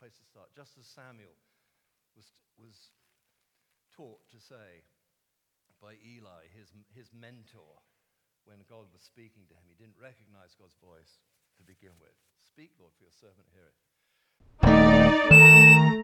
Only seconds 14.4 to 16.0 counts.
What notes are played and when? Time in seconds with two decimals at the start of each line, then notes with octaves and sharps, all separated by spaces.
14.63 D#1 A3 D#4 D5
15.31 D#3 A3 A#5 E7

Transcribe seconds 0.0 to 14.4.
place to start. Just as Samuel was, was taught to say by Eli, his, his mentor, when God was speaking to him, he didn't recognize God's voice to begin with. Speak, Lord, for your servant heareth.